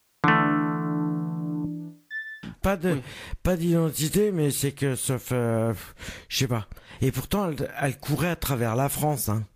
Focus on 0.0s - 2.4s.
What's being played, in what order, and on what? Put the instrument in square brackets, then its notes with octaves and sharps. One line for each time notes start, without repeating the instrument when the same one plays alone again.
[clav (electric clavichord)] D3 A3 [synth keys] E3 D4
[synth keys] A6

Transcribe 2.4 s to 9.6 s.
pas de, pas d'identité, mais c'est que sauf, je sais pas. Et pourtant, elle, elle, courait à travers la France, hein.